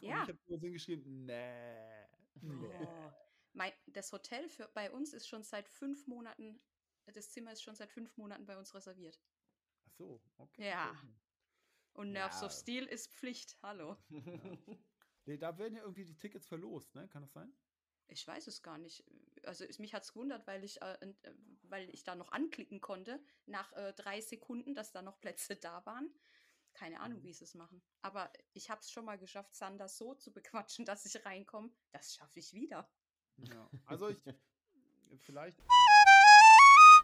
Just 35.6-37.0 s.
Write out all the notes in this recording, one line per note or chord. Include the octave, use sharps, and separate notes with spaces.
B5
G#5
G5
G#5
A5
C#6
D#6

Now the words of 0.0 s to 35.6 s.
Ja. Und ich habe nur geschrieben, nee. nee. Oh. Mein, das Hotel für, bei uns ist schon seit fünf Monaten, das Zimmer ist schon seit fünf Monaten bei uns reserviert. Ach so, okay. Ja. Und Nerves ja. of Steel ist Pflicht. Hallo. Ja. Nee, da werden ja irgendwie die Tickets verlost, ne? Kann das sein? Ich weiß es gar nicht. Also es, mich hat es gewundert, weil ich, äh, äh, weil ich da noch anklicken konnte, nach äh, drei Sekunden, dass da noch Plätze da waren. Keine Ahnung, mhm. wie sie es machen. Aber ich habe es schon mal geschafft, Sander so zu bequatschen, dass ich reinkomme. Das schaffe ich wieder. Ja, also ich, vielleicht,